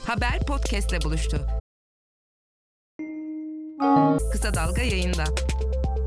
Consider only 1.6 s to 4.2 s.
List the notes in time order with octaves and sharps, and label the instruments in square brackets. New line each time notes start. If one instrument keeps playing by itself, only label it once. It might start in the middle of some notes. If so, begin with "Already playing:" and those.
[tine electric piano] D#4
[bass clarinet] C#4 [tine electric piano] A#4 F#5 D#6
[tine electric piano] D#3 C4 D#5